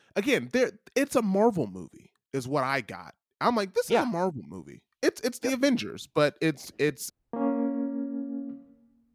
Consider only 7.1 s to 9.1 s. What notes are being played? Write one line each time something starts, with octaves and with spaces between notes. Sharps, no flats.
A#3 C#4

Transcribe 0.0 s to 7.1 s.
Again, there it's a Marvel movie, is what I got. I'm like, this is Yeah. a Marvel movie. It's it's the Avengers, but it's it's